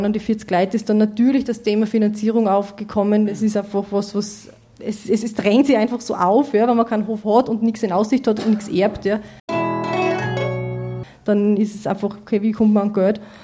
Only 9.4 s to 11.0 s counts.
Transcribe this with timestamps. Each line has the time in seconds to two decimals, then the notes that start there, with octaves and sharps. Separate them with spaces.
9.49 E2 B2 G#3 E4
9.84 E4
9.93 F#4
10.02 E4
10.11 F#4
10.18 B1 B2 F#3 G#4
10.37 C#5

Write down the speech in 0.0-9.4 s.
dann die 40 Leute, ist dann natürlich das Thema Finanzierung aufgekommen. Es ist einfach was, was es, es, es drängt sich einfach so auf, ja, wenn man keinen Hof hat und nichts in Aussicht hat und nichts erbt, ja,